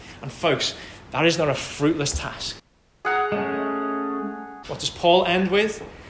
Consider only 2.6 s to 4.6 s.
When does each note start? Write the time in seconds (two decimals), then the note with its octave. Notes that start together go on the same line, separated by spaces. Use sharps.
3.05 G#4 F#5 A#5
3.32 G#3 A3 C#4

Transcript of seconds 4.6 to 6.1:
What does Paul end with?